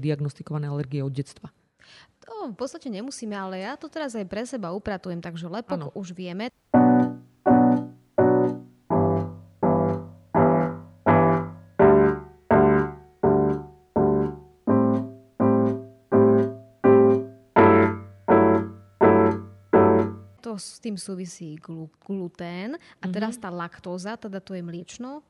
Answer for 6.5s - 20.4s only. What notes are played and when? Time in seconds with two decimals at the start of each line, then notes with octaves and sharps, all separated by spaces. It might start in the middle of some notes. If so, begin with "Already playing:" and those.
6.74 B2 F#3 B3 D4 F#4
7.46 B2 F#3 B3 D4 F#4
8.18 B2 F#3 B3 D4 F#4
8.90 G1 G2 E3
9.63 G1 G2 E3
10.34 G1 G2 E3
11.06 G1 G2 E3
11.79 D2 D3 G3
12.51 D2 D3 G3
13.23 D2 D3 G3
13.96 D2 D3 G3
14.67 A2 G3 C4 G4
15.40 A2 G3 C4 G4
16.12 A2 G3 C4 G4
16.84 A2 G3 C4 G4
17.56 G2 F#3 A3 E4
18.28 G2 F#3 A3 E4
19.01 G2 F#3 A3 E4
19.73 G2 F#3 A3 E4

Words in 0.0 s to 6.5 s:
diagnostikované alergie od detstva. To v podstate nemusíme, ale ja to teraz aj pre seba upratujem, takže lepok ano. už vieme,